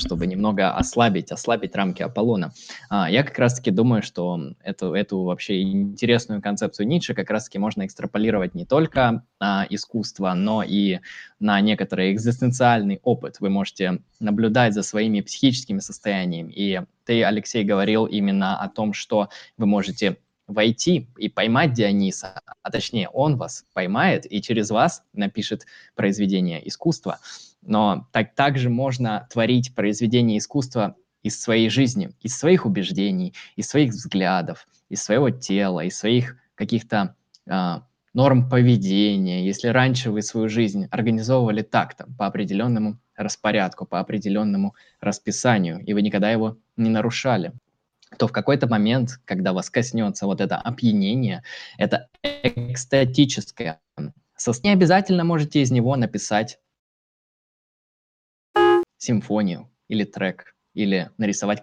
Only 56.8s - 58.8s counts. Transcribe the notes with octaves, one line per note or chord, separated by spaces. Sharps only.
F4 G#4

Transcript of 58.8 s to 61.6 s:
симфонию или трек, или нарисовать